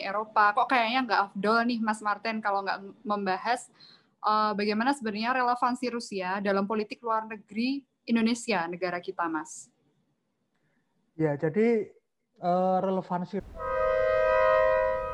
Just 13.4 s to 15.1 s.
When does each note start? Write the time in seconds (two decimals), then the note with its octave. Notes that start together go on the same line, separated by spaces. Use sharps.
13.57 B4 C5 D#5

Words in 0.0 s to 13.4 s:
Eropa. Kok kayaknya nggak afdol nih mas Martin kalau nggak membahas uh, bagaimana sebenarnya relevansi Rusia dalam politik luar negeri Indonesia, negara kita mas? Ya, jadi uh, relevansi